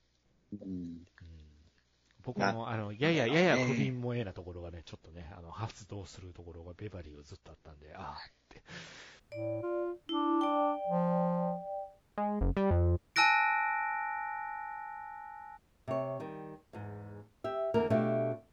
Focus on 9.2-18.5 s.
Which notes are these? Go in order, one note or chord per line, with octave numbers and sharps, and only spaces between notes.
A2 D5
F4
D4 E4
D5 G5
F3
G#3
F#1
G3
F2
G#5 A5 E6 F#6 A#6 D7
C3 C#5
D#3 G3
E2 G#2
G4 E5
E2 D3 A#3 A#4
B2 A3 D4 F4 G4